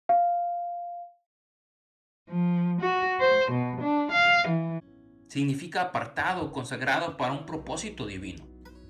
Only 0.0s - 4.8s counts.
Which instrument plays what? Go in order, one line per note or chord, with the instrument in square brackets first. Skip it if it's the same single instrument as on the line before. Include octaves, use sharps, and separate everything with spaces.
[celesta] F5
[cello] F3
F#4
C5
B2
D4
F5
E3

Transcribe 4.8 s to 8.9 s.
significa apartado, consagrado para un propósito divino.